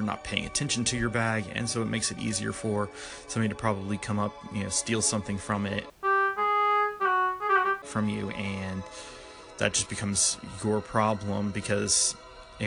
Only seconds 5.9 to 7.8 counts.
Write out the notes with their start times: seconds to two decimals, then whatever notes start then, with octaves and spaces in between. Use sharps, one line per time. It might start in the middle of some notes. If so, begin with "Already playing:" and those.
6.03 G4
6.37 G#4
7.01 G4
7.05 F#4
7.41 G#4
7.49 G4
7.56 F#4
7.65 G4